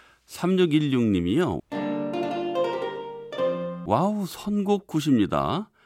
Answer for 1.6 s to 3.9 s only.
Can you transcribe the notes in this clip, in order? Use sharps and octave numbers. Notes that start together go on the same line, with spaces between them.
D3 G3 A#3 D4
F4
D4
F4
C5
A#4
G4
A#4
D5
F3 C4 C5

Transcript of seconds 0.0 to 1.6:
3616님이요.